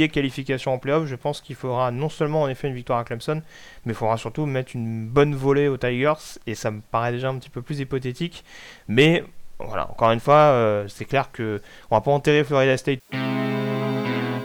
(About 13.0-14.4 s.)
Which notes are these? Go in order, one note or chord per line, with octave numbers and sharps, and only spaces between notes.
C3 G#3 C4 E4 G#4
B2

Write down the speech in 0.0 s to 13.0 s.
ait qualification en playoffs, je pense qu'il faudra non seulement en effet une victoire à Clemson, mais il faudra surtout mettre une bonne volée aux Tigers et ça me paraît déjà un petit peu plus hypothétique. Mais voilà, encore une fois, c'est clair que on va pas enterrer Florida State